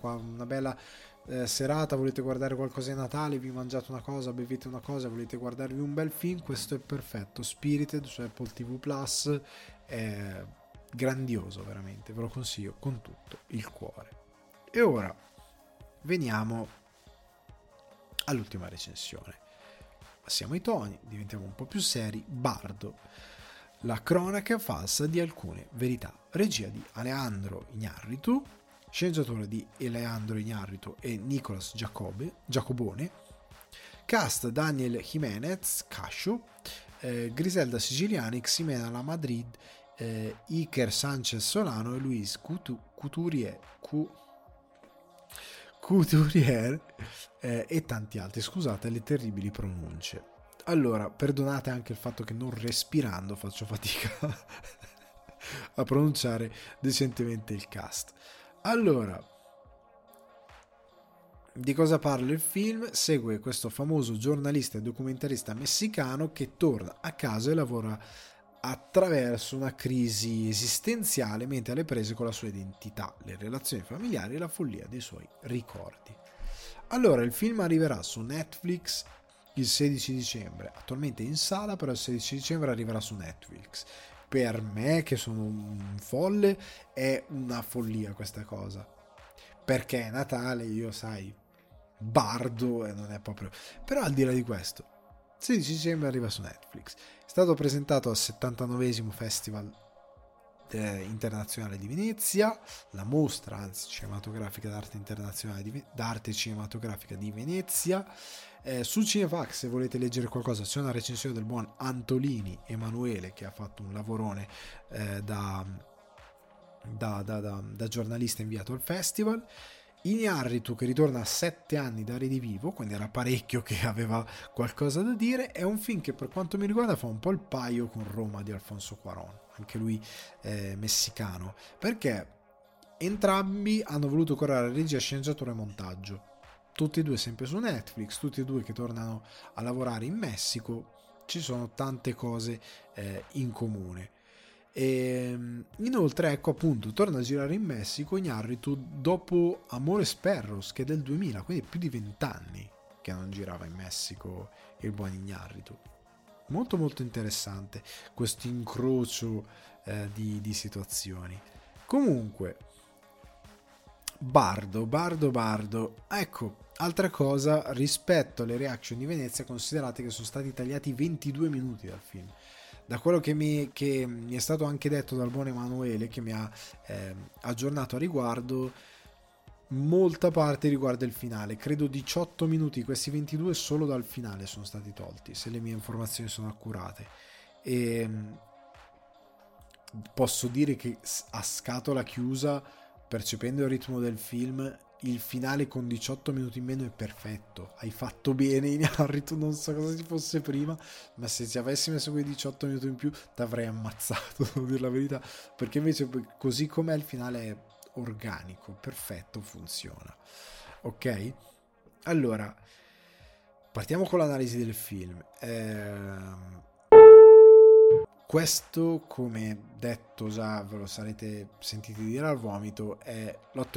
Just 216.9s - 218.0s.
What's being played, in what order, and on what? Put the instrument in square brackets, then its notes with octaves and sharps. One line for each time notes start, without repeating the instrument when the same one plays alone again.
[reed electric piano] A4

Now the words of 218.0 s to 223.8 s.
questo, come detto già, ve lo sarete sentiti dire al vomito, è l'otto